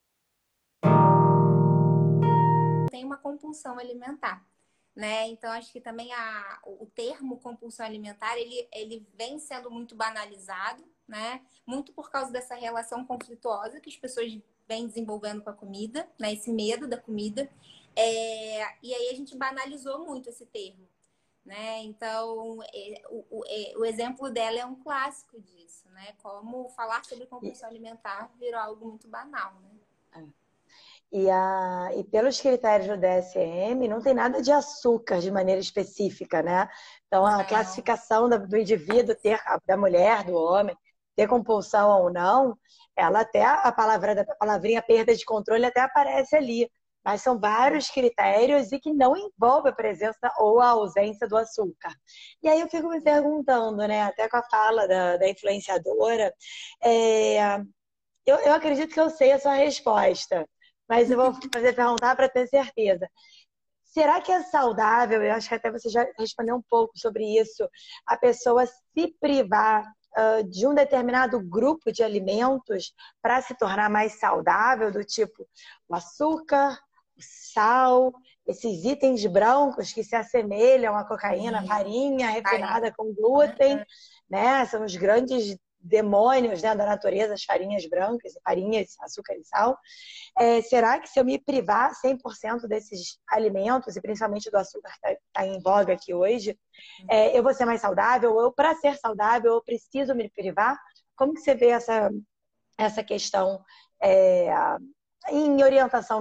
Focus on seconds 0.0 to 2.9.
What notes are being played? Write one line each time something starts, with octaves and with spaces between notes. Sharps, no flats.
A#2 D#3 F3 G3 A3 A#3
A#4